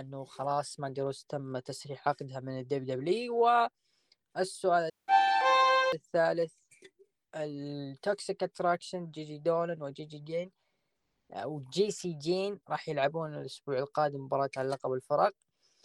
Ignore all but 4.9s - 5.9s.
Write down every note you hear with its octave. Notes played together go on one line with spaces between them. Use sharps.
G5 A5
C5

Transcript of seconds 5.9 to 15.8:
الثالث ال Toxic Attraction جي جي دولن وجي جي جين أو جي سي جين راح يلعبون الأسبوع القادم مباراة على لقب الفرق.